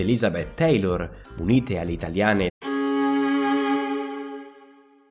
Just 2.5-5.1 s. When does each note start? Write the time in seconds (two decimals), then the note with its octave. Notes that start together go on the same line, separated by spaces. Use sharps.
2.62 C#4 G#4